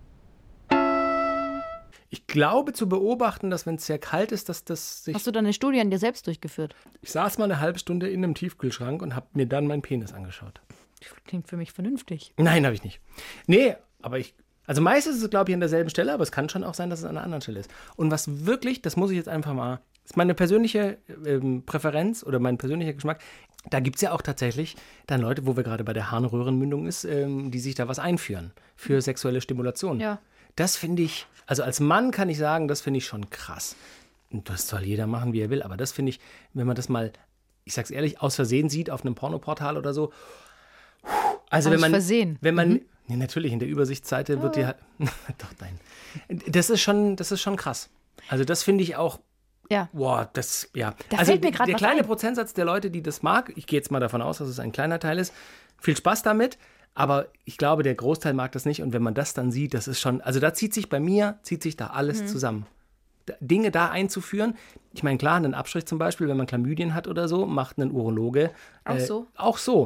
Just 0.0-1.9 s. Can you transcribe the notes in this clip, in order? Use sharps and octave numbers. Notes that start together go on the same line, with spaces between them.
C#4 F4 E5 A5